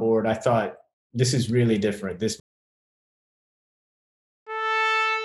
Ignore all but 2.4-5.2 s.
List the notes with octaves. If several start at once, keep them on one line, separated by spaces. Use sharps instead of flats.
A4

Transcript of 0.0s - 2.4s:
board, I thought this is really different. This